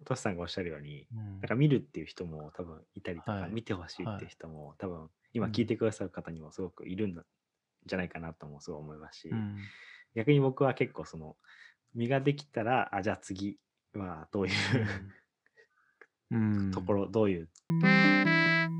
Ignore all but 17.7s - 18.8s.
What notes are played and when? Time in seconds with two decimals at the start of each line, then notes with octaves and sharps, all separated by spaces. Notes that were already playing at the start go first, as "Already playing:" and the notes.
Already playing: E3
17.83 G3 C4
18.04 D4
18.25 E3 E4
18.46 E3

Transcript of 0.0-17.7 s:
トシさんがおっしゃるように、うん。なんか見るっていう人も多分いたりとか、はい。見てほしいっていうはい。人も多分うん。今聞いてくださる方にもすごくいるんじゃないかなともすごい思いますし、うん。逆に僕は結構その、実ができたら、あ、じゃあ次はどういううん。うとこん。ろ、どういう